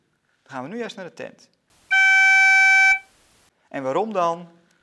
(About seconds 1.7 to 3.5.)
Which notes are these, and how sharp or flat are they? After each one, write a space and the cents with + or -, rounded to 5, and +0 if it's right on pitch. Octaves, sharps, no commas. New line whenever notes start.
G5 -30